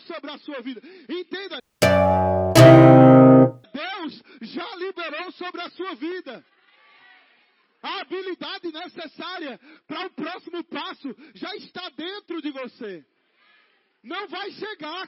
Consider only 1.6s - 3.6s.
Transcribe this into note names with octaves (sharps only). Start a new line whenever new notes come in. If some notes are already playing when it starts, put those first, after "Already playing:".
F#2 D5
C3 D#3 E4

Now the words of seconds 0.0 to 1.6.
sobre a sua vida. Entenda,